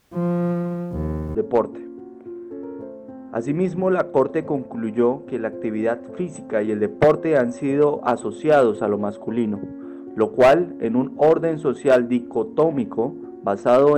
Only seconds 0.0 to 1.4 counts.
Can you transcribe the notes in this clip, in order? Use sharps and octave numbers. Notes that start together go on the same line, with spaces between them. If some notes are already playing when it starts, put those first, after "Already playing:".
F3
D#2